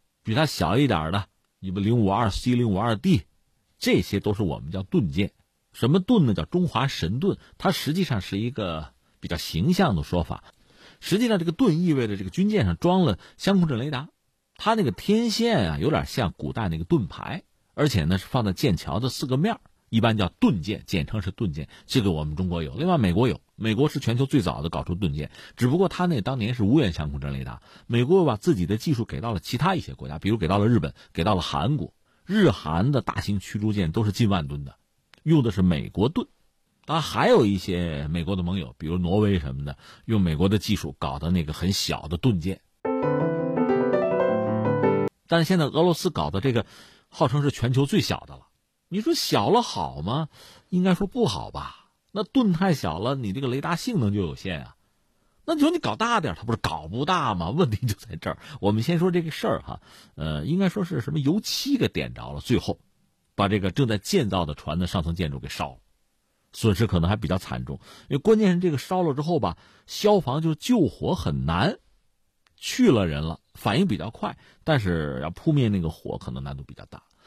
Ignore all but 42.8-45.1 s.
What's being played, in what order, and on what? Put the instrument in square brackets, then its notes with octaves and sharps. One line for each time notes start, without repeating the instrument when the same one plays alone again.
[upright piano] C4 A4
D3 B4
E3 B4
C4
B3 A4
G4
C3
B4
F#3 D5
E5
F#3 B4
C5
A2
A2
D3 B4
G3 A4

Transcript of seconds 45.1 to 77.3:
但是现在俄罗斯搞的这个，号称是全球最小的了。你说小了好吗？应该说不好吧。那盾太小了，你这个雷达性能就有限啊。那你说你搞大点，它不是搞不大吗？问题就在这儿。我们先说这个事儿哈，呃，应该说是什么油漆给点着了，最后把这个正在建造的船的上层建筑给烧了。损失可能还比较惨重，因为关键是这个烧了之后吧，消防就救火很难，去了人了，反应比较快，但是要扑灭那个火可能难度比较大。